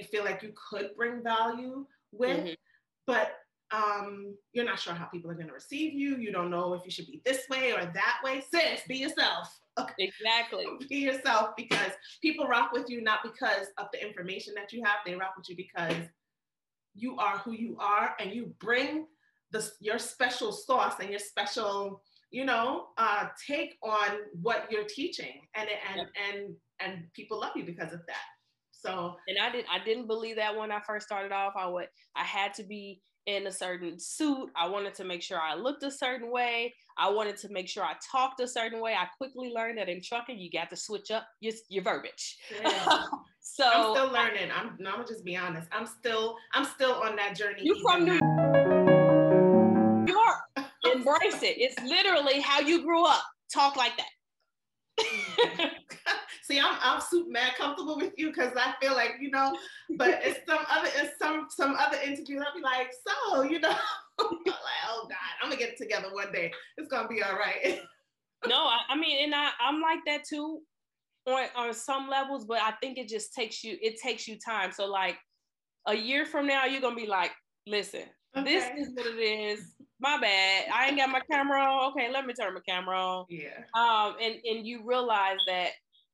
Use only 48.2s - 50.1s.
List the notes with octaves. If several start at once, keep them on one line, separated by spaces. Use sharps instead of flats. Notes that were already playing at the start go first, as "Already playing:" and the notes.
D#3 G#5
E5
C#4
C#5
F#3
D#5
D#3 C#5
D#4
F#3
A2
A2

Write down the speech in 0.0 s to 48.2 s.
you feel like you could bring value with Mhm. but um you're not sure how people are going to receive you you don't know if you should be this way or that way sis be yourself okay Exactly. be yourself because people rock with you not because of the information that you have they rock with you because you are who you are and you bring the, your special sauce and your special you know uh, take on what you're teaching and and and and people love you because of that so And I did I didn't believe that when I first started off. I would I had to be in a certain suit. I wanted to make sure I looked a certain way. I wanted to make sure I talked a certain way. I quickly learned that in trucking, you got to switch up your, your verbiage. yeah. so i'm still learning i'm no, i'm gonna just be honest i'm still i'm still on that journey you from New now.